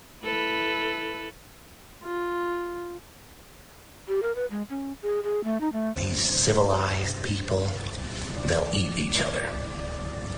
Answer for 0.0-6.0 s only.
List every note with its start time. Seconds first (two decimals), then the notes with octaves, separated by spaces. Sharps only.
0.23 E4 A4 B4
2.04 F4
4.08 G4
4.23 A#4
4.36 B4
4.51 G#3
4.70 C#4
5.02 G#4
5.23 G#4
5.44 A3
5.61 D#4
5.73 A3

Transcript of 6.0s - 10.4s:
these civilized people, they'll eat each other.